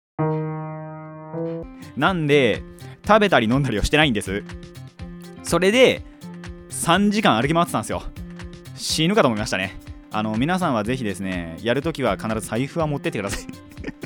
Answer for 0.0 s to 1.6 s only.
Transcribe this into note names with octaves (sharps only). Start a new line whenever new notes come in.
D#3
E3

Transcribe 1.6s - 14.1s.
なんで食べたり飲んだりをしてないんです。それで 3時間歩き回ってたんですよ。死ぬかと思いましたね。あの皆さんはぜひですねやるときは必ず財布は持ってってください。